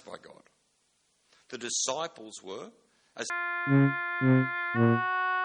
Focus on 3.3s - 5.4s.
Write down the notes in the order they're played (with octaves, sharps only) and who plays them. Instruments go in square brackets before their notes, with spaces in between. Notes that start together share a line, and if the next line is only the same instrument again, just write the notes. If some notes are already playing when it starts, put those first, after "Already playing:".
Already playing: [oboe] F4
[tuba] C#3
C3
[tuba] A#2 [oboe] F#4